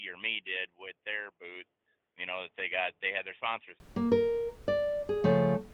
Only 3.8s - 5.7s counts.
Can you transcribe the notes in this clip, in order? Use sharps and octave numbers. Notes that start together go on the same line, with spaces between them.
A#3
A#4
D5
G#4
C#3 F3 A3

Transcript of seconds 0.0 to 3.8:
or me did with their booth, you know, that they got they had their sponsors'